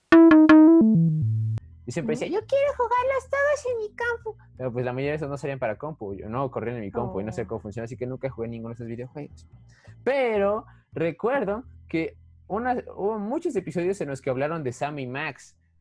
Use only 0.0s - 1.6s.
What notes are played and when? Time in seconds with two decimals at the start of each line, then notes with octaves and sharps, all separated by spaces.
0.12 E4
0.31 D#4
0.49 D#4
0.68 E4
0.81 A3
0.95 E3
1.09 D#3
1.22 A2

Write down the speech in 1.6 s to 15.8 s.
Y siempre decía, yo quiero jugarlos todos en mi compu. Pero pues la mayoría de esos no salían para compu. Yo no corrían en mi compu y no sé Oh. cómo funciona, así que nunca jugué ninguno de esos videojuegos. Pero recuerdo que una, hubo muchos episodios en los que hablaron de Sam y Max.